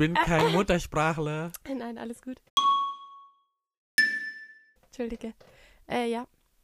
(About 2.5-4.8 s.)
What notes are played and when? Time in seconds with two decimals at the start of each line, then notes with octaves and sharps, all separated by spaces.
2.57 C#6
3.98 A6